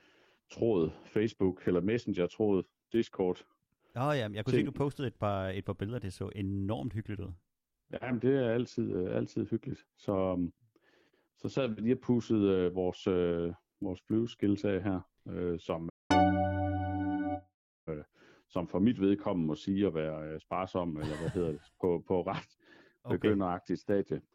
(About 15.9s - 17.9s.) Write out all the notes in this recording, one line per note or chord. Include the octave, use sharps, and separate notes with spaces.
F#2 D4 F#5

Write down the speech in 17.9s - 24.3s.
øh, som for mit vedkommende må sige at være øh, sparsom, eller hvad hedder det, på, på ret Okay. begynderagtigt stadie.